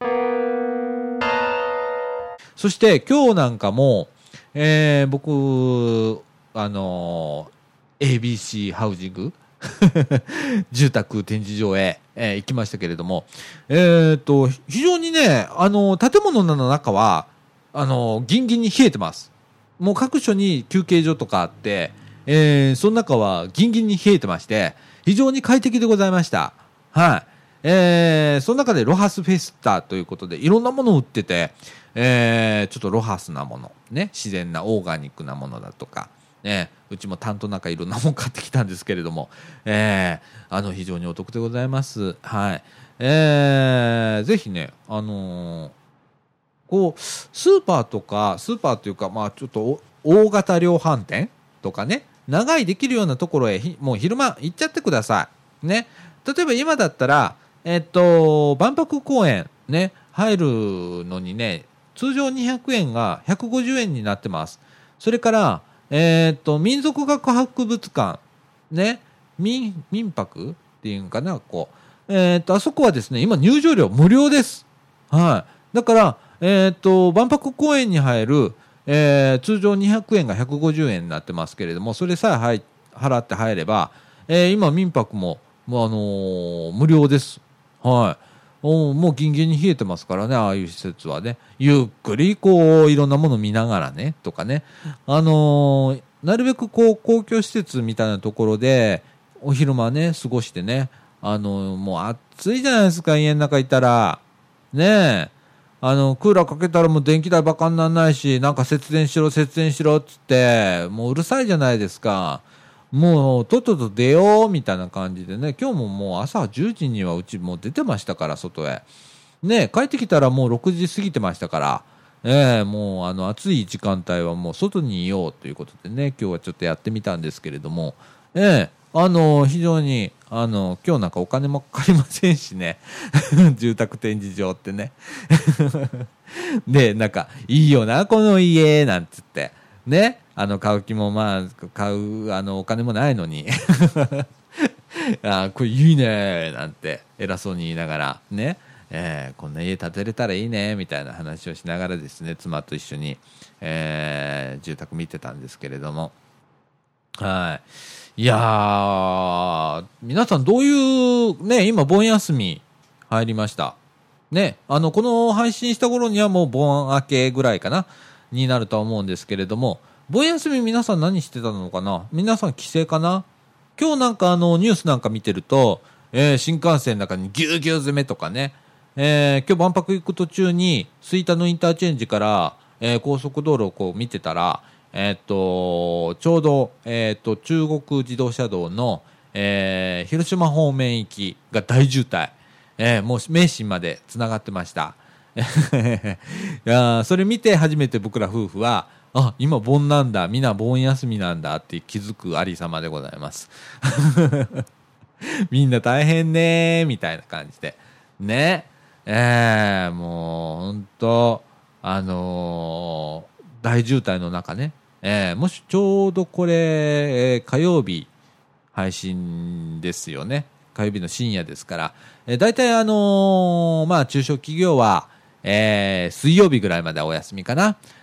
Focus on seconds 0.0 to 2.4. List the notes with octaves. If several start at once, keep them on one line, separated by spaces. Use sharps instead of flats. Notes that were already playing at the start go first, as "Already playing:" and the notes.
A#3 B3
B4 C#5 D#5 F5 A5 A#5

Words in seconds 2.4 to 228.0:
そして今日なんかも、えー、僕あの ABC ハウジング 住宅展示場へ、えー、行きましたけれども、えー、っと、非常にね、あの、建物の中は、あの、ギンギンに冷えてます。もう各所に休憩所とかあって、えー、その中はギンギンに冷えてまして、非常に快適でございました。はい。えー、その中でロハスフェスタということで、いろんなものを売ってて、えー、ちょっとロハスなもの、ね、自然なオーガニックなものだとか、ね、うちも担当なんかいろんなもん買ってきたんですけれども、えー、あの、非常にお得でございます。はい。えー、ぜひね、あのー、こう、スーパーとか、スーパーというか、まあちょっと大型量販店とかね、長いできるようなところへもう昼間行っちゃってください。ね。例えば今だったら、えっと、万博公園ね、入るのにね、通常200円が150円になってます。それから、えー、っと、民族学博物館、ね、民、民泊っていうのかな、こう。えー、っと、あそこはですね、今入場料無料です。はい。だから、えー、っと、万博公園に入る、えー、通常200円が150円になってますけれども、それさえ入払って入れば、えー、今民泊も、もうあのー、無料です。はい。おもうギンギンに冷えてますからね、ああいう施設はね。ゆっくりこう、いろんなもの見ながらね、とかね。あのー、なるべくこう、公共施設みたいなところで、お昼間ね、過ごしてね。あのー、もう暑いじゃないですか、家の中いたら。ねえ。あの、クーラーかけたらもう電気代バカにならないし、なんか節電しろ、節電しろっつって、もううるさいじゃないですか。もう、とっとと出よう、みたいな感じでね、今日ももう朝10時にはうちもう出てましたから、外へ。ね、帰ってきたらもう6時過ぎてましたから、ええー、もうあの暑い時間帯はもう外にいようということでね、今日はちょっとやってみたんですけれども、ええー、あの、非常に、あの、今日なんかお金もかかりませんしね。住宅展示場ってね。で、なんか、いいよな、この家、なんつって。ね。あの、買う気もまあ、買う、あの、お金もないのに。あこれいいねなんて偉そうに言いながら、ね、えー、こんな家建てれたらいいねみたいな話をしながらですね妻と一緒に、えー、住宅見てたんですけれども。はい。いやー皆さんどういうね今盆休み入りました？ねあのこの配信した頃にはもう盆明けぐらいかなになると思うんですけれども盆休み皆さん何してたのかな？皆さん帰省かな？今日なんかあのニュースなんか見てると、えー、新幹線の中にぎゅうぎゅう詰めとかね、えー、今日万博行く途中に、吹田のインターチェンジから、えー、高速道路をこう見てたら、えー、っと、ちょうど、えー、っと、中国自動車道の、えー、広島方面行きが大渋滞。えー、もう名神まで繋がってました。いやそれ見て初めて僕ら夫婦は、あ、今盆なんだ、みんな盆休みなんだって気づくありさまでございます。みんな大変ねみたいな感じで。ね。ええー、もう、本当あのー、大渋滞の中ね、えー、もしちょうどこれ、えー、火曜日配信ですよね。火曜日の深夜ですから、えー、大体あのー、まあ中小企業は、えー、水曜日ぐらいまでお休みかな。